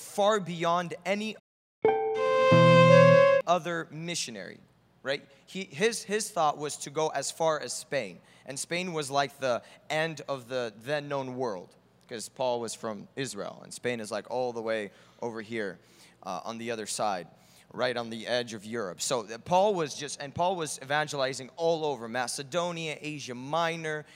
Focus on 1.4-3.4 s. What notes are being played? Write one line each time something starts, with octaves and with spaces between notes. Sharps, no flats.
A4 G5
C5
B2 E3
C#5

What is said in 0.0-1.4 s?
far beyond any